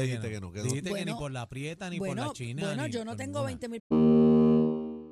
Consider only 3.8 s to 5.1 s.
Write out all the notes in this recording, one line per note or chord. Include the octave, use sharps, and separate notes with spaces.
D#2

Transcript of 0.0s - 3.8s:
dijiste que no? Que no? Dijiste que Bueno, ni por la prieta ni bueno, por la china. bueno, ni yo no por tengo ninguna. 20 mil